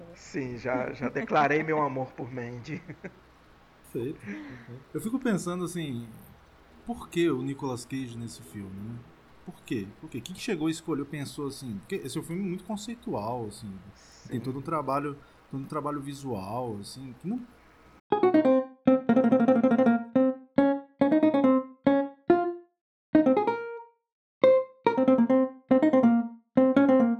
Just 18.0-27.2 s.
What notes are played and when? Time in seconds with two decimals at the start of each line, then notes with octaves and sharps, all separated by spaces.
18.12 G#4
18.23 F#4
18.34 D#4
18.45 C4
18.87 C4
19.09 A#3
19.16 C4
19.24 A#3
19.32 C4
19.40 A#3
19.48 C4
19.55 A#3
19.63 C4
19.71 A#3
19.78 C4
19.86 A#3
20.16 C4
20.58 C#4
21.01 C#4
21.12 D#4
21.23 D#4
21.34 C#4
21.44 C4
21.87 C#4
22.30 F4
23.15 D#4
23.26 C4
23.37 G#4
23.47 A#4
24.44 C5
24.87 A#4
24.97 C4
25.08 C4
25.18 A#3
25.30 C4
25.71 C4
25.82 D#4
25.93 C4
26.03 A#3
26.57 C4
26.76 C#4
26.89 C4
27.00 A#3